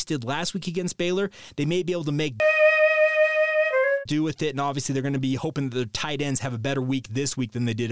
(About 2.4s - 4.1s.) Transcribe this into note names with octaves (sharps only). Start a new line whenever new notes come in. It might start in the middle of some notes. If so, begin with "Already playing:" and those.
Already playing: D#5
C5
C#5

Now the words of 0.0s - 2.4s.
did last week against Baylor, they may be able to make